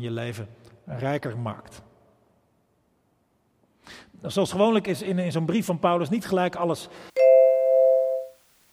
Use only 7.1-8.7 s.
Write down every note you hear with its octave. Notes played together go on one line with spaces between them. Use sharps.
C5 E5